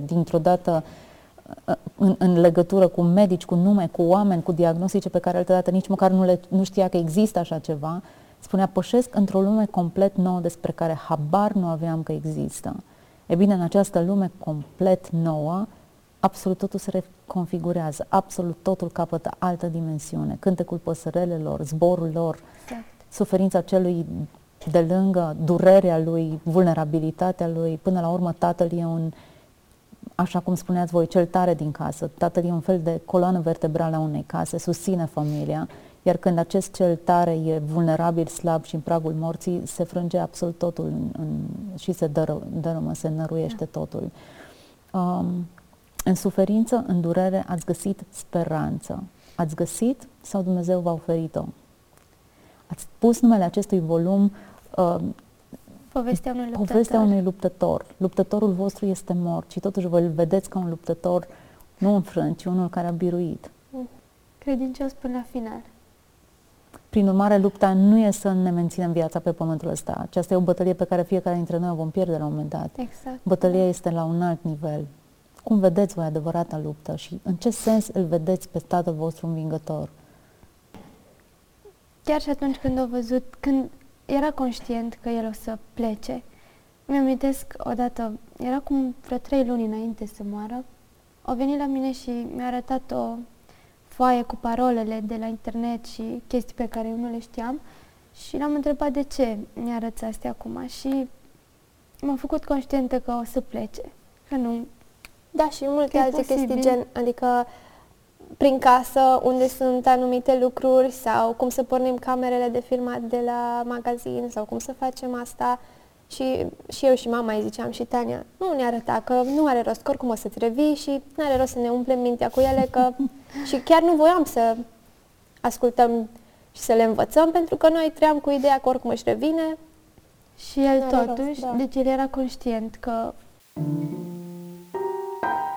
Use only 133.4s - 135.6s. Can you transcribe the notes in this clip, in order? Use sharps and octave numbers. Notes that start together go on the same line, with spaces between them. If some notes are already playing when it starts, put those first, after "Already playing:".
D3 E3
F3
F#4 G4 A#5
G5 A#5 B5 G6